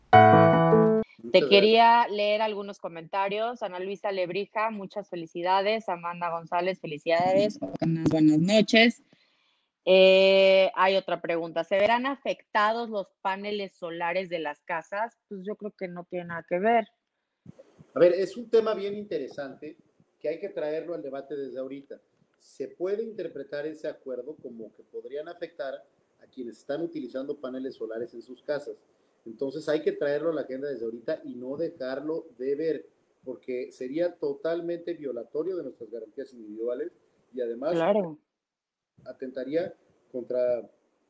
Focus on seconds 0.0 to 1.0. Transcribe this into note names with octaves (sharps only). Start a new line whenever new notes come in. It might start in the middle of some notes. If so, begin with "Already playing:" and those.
A2 F#5
E3
E3
A3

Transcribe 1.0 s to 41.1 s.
Te quería leer algunos comentarios. Ana Luisa Lebrija, muchas felicidades. Amanda González, felicidades. Buenas noches. Eh, hay otra pregunta. ¿Se verán afectados los paneles solares de las casas? Pues yo creo que no tiene nada que ver. A ver, es un tema bien interesante que hay que traerlo al debate desde ahorita se puede interpretar ese acuerdo como que podrían afectar a quienes están utilizando paneles solares en sus casas. Entonces hay que traerlo a la agenda desde ahorita y no dejarlo de ver, porque sería totalmente violatorio de nuestras garantías individuales y además atentaría contra